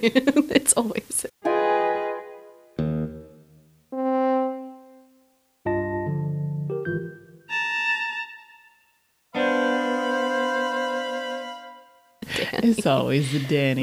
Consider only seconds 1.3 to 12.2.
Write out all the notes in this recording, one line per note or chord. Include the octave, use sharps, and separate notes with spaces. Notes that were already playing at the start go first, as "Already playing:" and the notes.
F4 G#4 B4 D#5 G5 G#5
D#2
C4
C2 G2 F4 D#5 A5 A#6
D3 F3
G4 A#4
G#1 E3 F4 G6
A5 A#5
B3 D4 C5 F5 B5